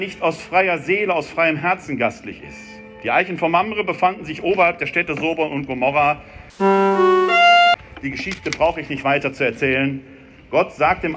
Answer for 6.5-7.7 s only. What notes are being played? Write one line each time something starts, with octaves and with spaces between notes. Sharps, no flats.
G3
F#4
F5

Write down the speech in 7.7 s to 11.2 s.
Die Geschichte brauche ich nicht weiter zu erzählen. Gott sagt dem